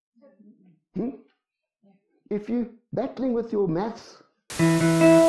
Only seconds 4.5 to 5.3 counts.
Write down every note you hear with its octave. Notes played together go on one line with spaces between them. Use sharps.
E3
E3
E4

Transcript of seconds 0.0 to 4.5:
Hmm? If you're battling with your maths